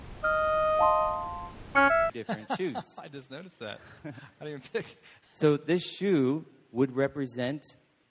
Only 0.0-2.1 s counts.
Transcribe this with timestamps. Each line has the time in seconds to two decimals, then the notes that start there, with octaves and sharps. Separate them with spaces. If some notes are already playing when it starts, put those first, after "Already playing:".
0.24 D#5 F6
0.79 F5 A5 C6
1.76 C#4 F6 G#6 C#7
1.90 E5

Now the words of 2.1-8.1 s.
different shoes. I just noticed that. I didn't even think. so this shoe would represent